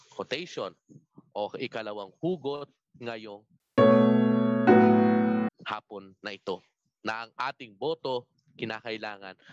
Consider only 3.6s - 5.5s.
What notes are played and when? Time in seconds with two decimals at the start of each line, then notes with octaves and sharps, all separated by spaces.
3.78 B2 A3 C#5
4.67 A2 F#3 B3 F#4